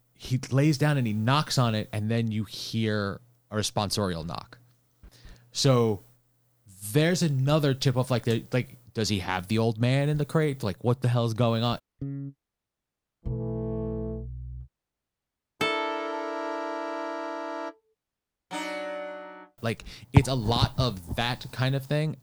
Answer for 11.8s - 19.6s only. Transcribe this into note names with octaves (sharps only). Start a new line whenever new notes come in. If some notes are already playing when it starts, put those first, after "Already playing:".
C#3
B1 E3 A3
D4 E4 A4 A#4
F#3 D4 D#4